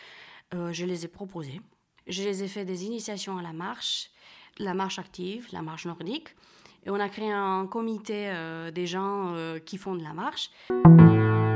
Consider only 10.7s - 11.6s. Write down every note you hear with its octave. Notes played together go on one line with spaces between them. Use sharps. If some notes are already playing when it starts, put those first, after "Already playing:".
Already playing: B3 F#4
E3
A2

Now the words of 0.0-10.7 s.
euh, je les ai proposés. Je les ai fait des initiations à la marche, la marche active, la marche nordique. Et on a créé un comité euh, des gens euh, qui font de la marche.